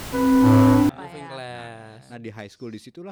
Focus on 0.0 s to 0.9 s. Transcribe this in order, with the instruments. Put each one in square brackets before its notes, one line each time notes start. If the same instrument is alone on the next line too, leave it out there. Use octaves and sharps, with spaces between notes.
[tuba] C4 [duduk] B4
[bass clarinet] A2 [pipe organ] D4